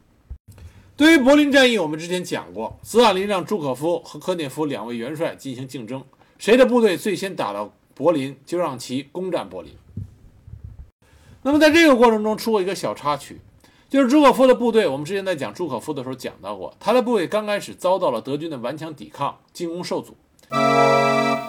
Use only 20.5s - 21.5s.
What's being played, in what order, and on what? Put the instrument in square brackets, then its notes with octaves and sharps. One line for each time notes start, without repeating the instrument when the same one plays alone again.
[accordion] C#3 A#3 E5 D6 E6